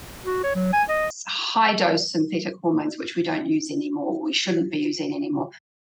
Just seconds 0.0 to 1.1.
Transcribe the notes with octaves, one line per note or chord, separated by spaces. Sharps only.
F#4
C#5
F#3
G#5
D#5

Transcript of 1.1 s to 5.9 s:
high dose synthetic hormones, which we don't use anymore, we shouldn't be using anymore.